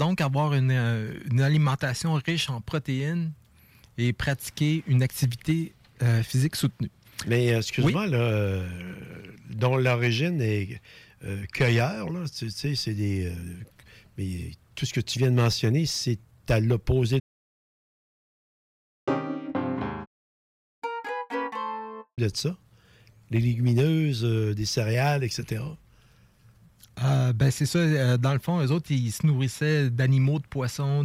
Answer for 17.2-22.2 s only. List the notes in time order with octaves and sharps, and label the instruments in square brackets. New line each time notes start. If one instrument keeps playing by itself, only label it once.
[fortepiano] D#3 G4 [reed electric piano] C4 C#4 D#4
[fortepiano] G2 C3 F3 [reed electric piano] C4
[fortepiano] D#2 G#2
[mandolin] A#4
G#4 A#4 B4
A#3 C#4 G4 B4
A3 C5